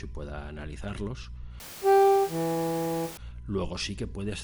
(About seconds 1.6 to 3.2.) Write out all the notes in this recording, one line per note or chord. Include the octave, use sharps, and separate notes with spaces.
G4
E3